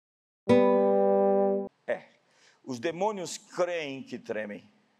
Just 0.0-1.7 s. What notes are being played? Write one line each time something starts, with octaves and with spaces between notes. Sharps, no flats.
G3 B3